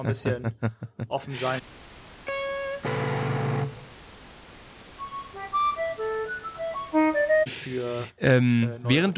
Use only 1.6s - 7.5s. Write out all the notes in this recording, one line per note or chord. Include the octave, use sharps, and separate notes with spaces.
C#5
A#2 C#3 A4 B4
C#6
G4
D6
E5
A4
F#6
E6
E5
C#6
D#4
D5
D#5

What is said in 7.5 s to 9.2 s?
für. Ähm, äh, während